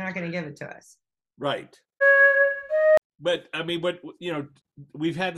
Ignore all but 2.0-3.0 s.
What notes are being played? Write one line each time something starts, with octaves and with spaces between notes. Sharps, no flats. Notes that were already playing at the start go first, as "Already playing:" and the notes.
Already playing: C#5
D#5